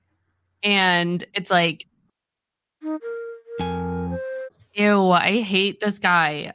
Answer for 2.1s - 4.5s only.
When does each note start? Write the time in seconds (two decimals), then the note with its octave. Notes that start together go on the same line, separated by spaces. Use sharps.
2.82 D#4
3.02 A#4
3.46 A#4
3.60 F2 G#5
4.09 C5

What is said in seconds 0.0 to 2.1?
and it's like,